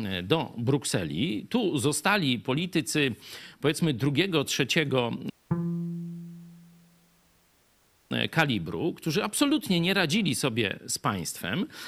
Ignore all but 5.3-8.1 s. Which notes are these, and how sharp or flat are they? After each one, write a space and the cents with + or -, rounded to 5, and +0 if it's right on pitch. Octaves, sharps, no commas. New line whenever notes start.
F3 -40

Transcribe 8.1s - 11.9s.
kalibru, którzy absolutnie nie radzili sobie z państwem,